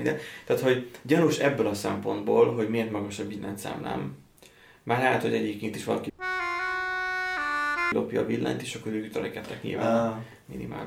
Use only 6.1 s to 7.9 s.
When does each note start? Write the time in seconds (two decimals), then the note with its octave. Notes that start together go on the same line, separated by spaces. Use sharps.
6.21 F#4
6.40 F4
6.60 F#4
7.38 D4
7.76 F4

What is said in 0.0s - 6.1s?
ide. Tehát, hogy gyanús ebből a szempontból, hogy miért magas a villanyszámlám. Már lehet, hogy egyébként is valaki